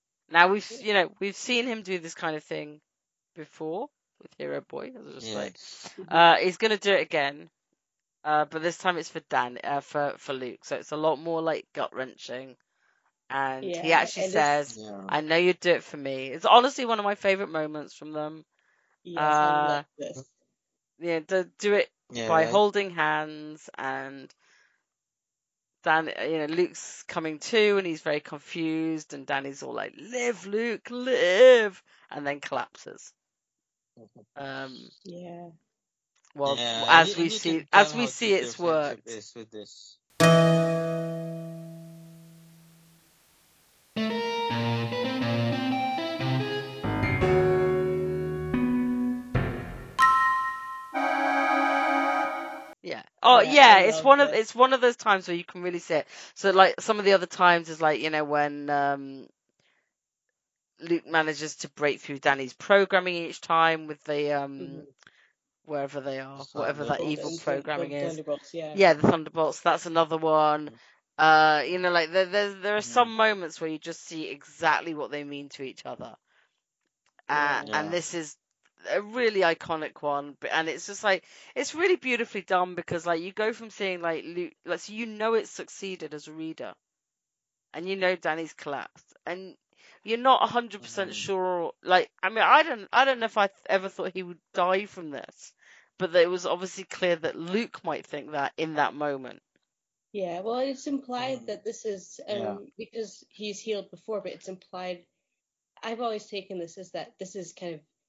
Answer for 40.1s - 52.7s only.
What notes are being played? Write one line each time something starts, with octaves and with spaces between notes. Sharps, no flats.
E3 D#5
A3
A#4
A#2
B4
C4
A#2
C4
G5
E4
C3
G#4
G#1
F#2 C3 C7
D#2 C#3 F#4 C#5
B3
F1 F#2 C3
C6 E6 A#6
C#4 D#4 E4 F#5 G5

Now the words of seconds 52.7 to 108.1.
Yeah. Oh Yeah, yeah, it's love one of it's one of those times where you can really see it. So like some of the other times is like you know when um Luke manages to break through Danny's programming each time with the um Mhm. wherever they are, whatever that evil And Thun- programming Thun- is. Yeah. Yeah, the Thunderbolts. That's another one. Uh, you know, like there, there's there are Mhm. some moments where you just see exactly what they mean to each other. Uh, Yeah. and this is a really iconic one, and it's just like it's really beautifully done because like you go from seeing like Luke, like so you know it's succeeded as a reader, and you know Danny's collapsed, and you're not hundred percent Mhm. sure. Like I mean, I don't I don't know if I ever thought he would die from this, but it was obviously clear that Luke might think that in that moment. Yeah, well, it's implied Mhm. that this is um, Yeah. because he's healed before, but it's implied. I've always taken this as that this is kind of